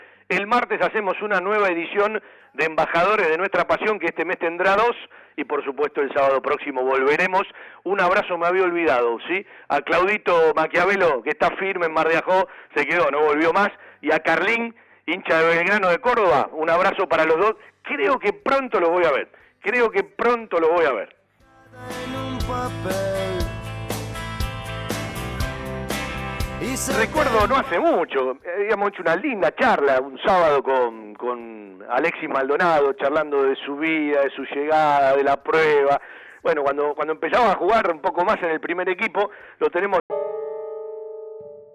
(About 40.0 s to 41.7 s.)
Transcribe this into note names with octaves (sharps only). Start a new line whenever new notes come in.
G#4 A4 D5 D#5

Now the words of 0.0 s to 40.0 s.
El martes hacemos una nueva edición de Embajadores de Nuestra Pasión, que este mes tendrá dos. Y por supuesto el sábado próximo volveremos. Un abrazo me había olvidado, ¿sí? A Claudito Maquiavelo, que está firme en Mar de Ajó, se quedó, no volvió más. Y a Carlín, hincha de Belgrano de Córdoba, un abrazo para los dos. Creo que pronto lo voy a ver. Creo que pronto lo voy a ver. Recuerdo no hace mucho, habíamos hecho una linda charla un sábado con, con Alexis Maldonado, charlando de su vida, de su llegada, de la prueba. Bueno, cuando, cuando empezamos a jugar un poco más en el primer equipo, lo tenemos